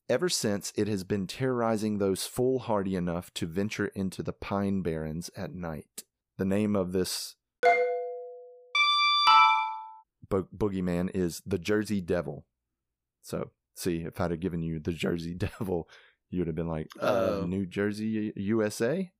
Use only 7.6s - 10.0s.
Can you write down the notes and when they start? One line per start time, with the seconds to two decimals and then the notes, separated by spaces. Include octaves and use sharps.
7.63 B4 F5
8.75 D6
9.27 A5 B5 E6